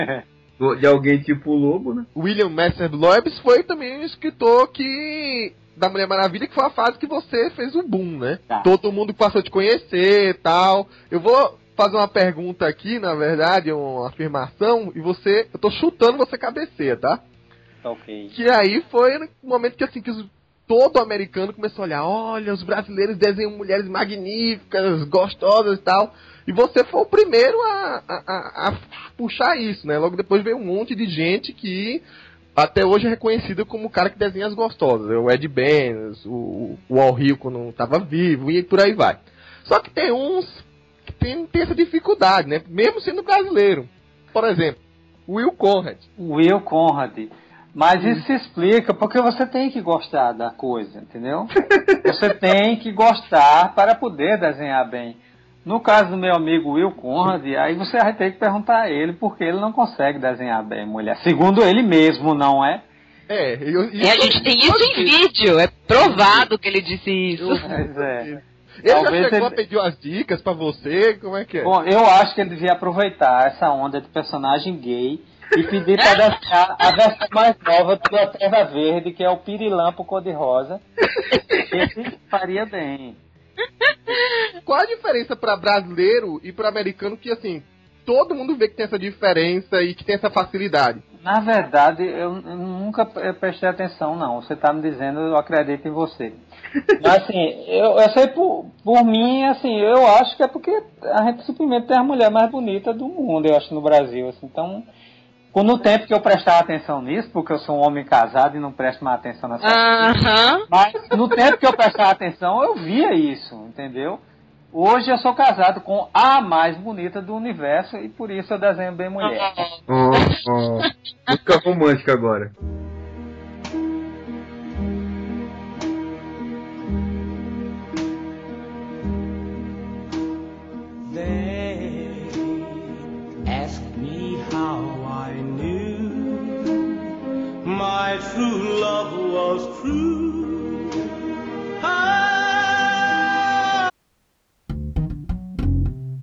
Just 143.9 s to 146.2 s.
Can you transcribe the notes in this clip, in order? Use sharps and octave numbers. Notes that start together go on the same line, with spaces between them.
D2
D#3
D3
F#3
F1 C#4
C3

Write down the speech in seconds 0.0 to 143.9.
do- de alguém tipo o lobo, né? William Messner Loebs foi também um escritor que da Mulher Maravilha, que foi a fase que você fez o boom, né? Tá. Todo mundo passou a te conhecer e tal. Eu vou fazer uma pergunta aqui, na verdade, uma afirmação, e você, eu tô chutando, você cabeceia, tá? Ok. Que aí foi no momento que assim que os- todo americano começou a olhar, olha, os brasileiros desenham mulheres magníficas, gostosas e tal. E você foi o primeiro a, a- a- a puxar isso, né? Logo depois veio um monte de gente que até hoje é reconhecido como o cara que desenha as gostosas. O Ed Benz, o, o Al Rio quando estava vivo e por aí vai. Só que tem uns que tem, tem essa dificuldade, né? Mesmo sendo brasileiro. Por exemplo, Will Conrad. Will Conrad. Mas isso se explica porque você tem que gostar da coisa, entendeu? Você tem que gostar para poder desenhar bem. No caso do meu amigo Will Conrad, aí você vai ter que perguntar a ele porque ele não consegue desenhar bem mulher. Segundo ele mesmo, não é? É, eu, E a gente tem isso em vídeo, é provado que ele disse isso. Mas é. Ele já Talvez chegou ele- a pedir umas dicas pra você? Como é que é? Bom, eu acho que ele devia aproveitar essa onda de personagem gay e pedir para desenhar a versão mais nova do Lanterna Verde, que é o Pirilampo Cor-de-Rosa. Ele faria bem. Qual a diferença para brasileiro e para americano que assim todo mundo vê que tem essa diferença e que tem essa facilidade? Na verdade, eu, eu nunca prestei atenção, não. Você está me dizendo, eu acredito em você. Mas assim, eu, eu sei por, por mim, assim, eu acho que é porque a gente simplesmente tem a mulher mais bonita do mundo, eu acho, no Brasil. Assim, então, no tempo que eu prestava atenção nisso, porque eu sou um homem casado e não presto mais atenção nessa Aham. Mas no tempo que eu prestava atenção, eu via isso, entendeu? Hoje eu sou casado com a mais bonita do universo e por isso eu desenho bem mulher. Oh, oh. Música romântica agora. They asked me how I knew my true love was true.